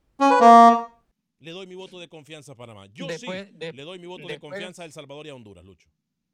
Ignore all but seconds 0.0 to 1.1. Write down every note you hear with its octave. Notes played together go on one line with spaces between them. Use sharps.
C#4
B4
A#3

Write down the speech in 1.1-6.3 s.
le doy mi voto de confianza a Panamá. Yo Después- sí de- le doy mi voto de confianza a El Salvador y a Honduras, Lucho.